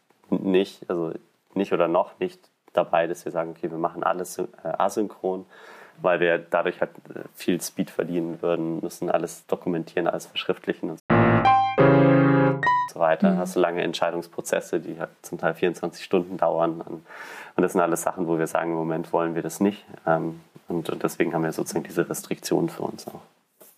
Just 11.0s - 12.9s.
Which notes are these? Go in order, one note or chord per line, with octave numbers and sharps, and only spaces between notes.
A1 A#2
G5 C6
C#3 E3 C#4 G4 G#4 C5
B5 A#6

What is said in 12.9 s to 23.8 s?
so weiter. Mhm. Hast du lange Entscheidungsprozesse, die halt zum Teil 24 Stunden dauern. Und das sind alles Sachen, wo wir sagen, im Moment wollen wir das nicht. Ähm, und deswegen haben wir sozusagen diese Restriktionen für uns auch.